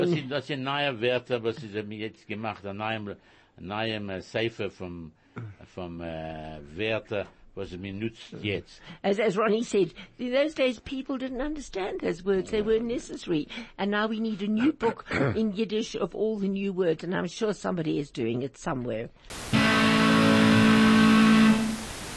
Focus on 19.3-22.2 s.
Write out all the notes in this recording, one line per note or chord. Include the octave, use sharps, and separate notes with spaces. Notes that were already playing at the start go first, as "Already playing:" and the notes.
A3 C#4